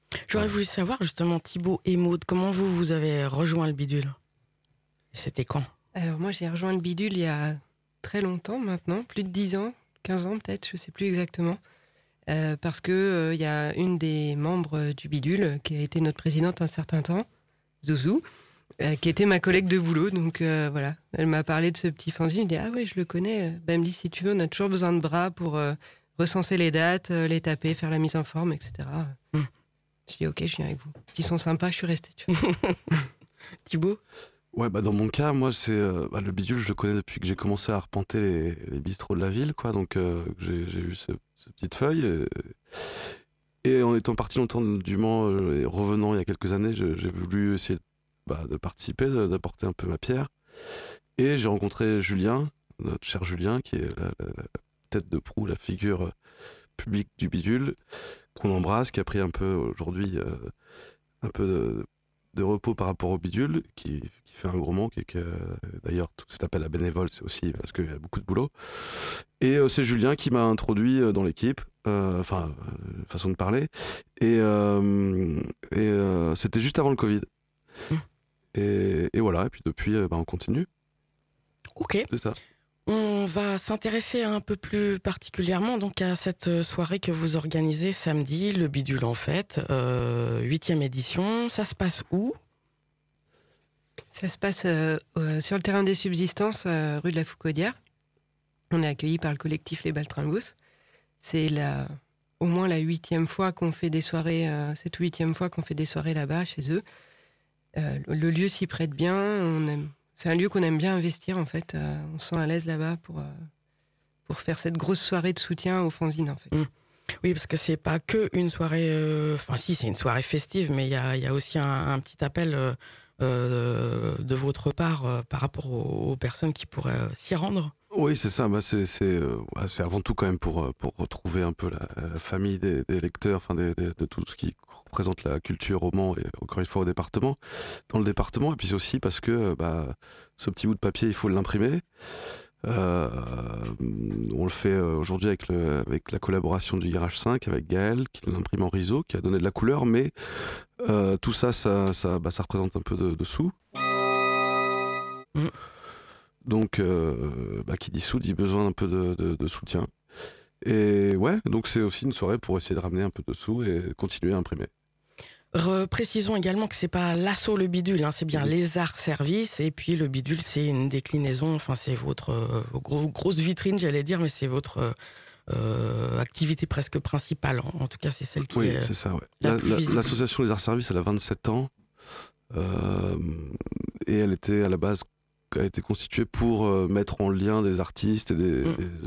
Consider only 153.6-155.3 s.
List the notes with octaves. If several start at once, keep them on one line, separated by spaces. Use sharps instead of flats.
C3 G3 D#6 B6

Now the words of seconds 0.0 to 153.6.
J'aurais Ouais. voulu savoir justement Thibaut et Maud, comment vous vous avez rejoint le bidule? C'était quand? Alors moi j'ai rejoint le bidule il y a très longtemps maintenant, plus de 10 ans, 15 ans peut-être, je sais plus exactement. Euh, parce que euh, il y a une des membres euh, du bidule qui a été notre présidente un certain temps, Zouzou, euh, qui était ma collègue de boulot. Donc euh, voilà, elle m'a parlé de ce petit fanzine. Je dis ah oui je le connais. Ben, elle me dit si tu veux on a toujours besoin de bras pour euh, recenser les dates, euh, les taper, faire la mise en forme, etc. Hmm. Je dis ok je viens avec vous. Ils sont sympas, je suis restée. Tu vois. Thibaut? Ouais, bah dans mon cas, moi c'est euh, bah, le bidule, je le connais depuis que j'ai commencé à arpenter les, les bistrots de la ville, quoi. Donc euh, j'ai vu ces, ces petites feuilles. Et, et en étant parti longtemps du Mans et revenant il y a quelques années, j'ai voulu essayer bah, de participer, d'apporter un peu ma pierre. Et j'ai rencontré Julien, notre cher Julien, qui est la, tête de proue, la figure euh, publique du bidule, qu'on embrasse, qui a pris un peu aujourd'hui euh, un peu de, repos par rapport au bidule, qui, qui fait un gros manque et que d'ailleurs tout cet appel à bénévole, c'est aussi parce qu'il y a beaucoup de boulot. Et euh, c'est Julien qui m'a introduit euh, dans l'équipe, euh, enfin euh, façon de parler, et, euh, euh, c'était juste avant le Covid. Et, et voilà, et puis depuis, euh, bah, on continue, Ok. c'est ça. On va s'intéresser un peu plus particulièrement donc à cette soirée que vous organisez samedi, le bidule en fait, euh, huitième édition. Ça se passe où? Ça se passe euh, euh, sur le terrain des subsistances, euh, rue de la Foucaudière. On est accueilli par le collectif Les Baltringus. C'est la, au moins la huitième fois qu'on fait des soirées, euh, cette huitième fois qu'on fait des soirées là-bas, chez eux. Euh, le- lieu s'y prête bien. C'est un lieu qu'on aime bien investir, en fait. Euh, on se sent à l'aise là-bas pour, euh, pour faire cette grosse soirée de soutien aux fanzines, en fait. Oui, parce que c'est pas que une soirée. Enfin, si, c'est une soirée festive, mais il y a, y a aussi un petit appel euh, de votre part euh, par rapport aux, personnes qui pourraient euh, s'y rendre? Oui, c'est ça. Bah, c'est avant tout quand même pour pour retrouver un peu la, famille des, lecteurs, de tout ce qui représente la culture au Mans et encore une fois au département, dans le département. Et puis aussi parce que bah ce petit bout de papier, il faut l'imprimer. Euh, on le fait euh, aujourd'hui avec le avec la collaboration du Garage 5 avec Gaël qui l'imprime en riso, qui a donné de la couleur, mais euh, tout ça, ça ça bah, ça représente un peu de, de sous.